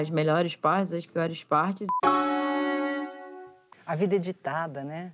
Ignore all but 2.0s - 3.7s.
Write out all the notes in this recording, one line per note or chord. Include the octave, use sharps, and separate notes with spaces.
C#4 D4 F#4 G#5 C#6 E6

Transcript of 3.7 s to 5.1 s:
A vida editada, né?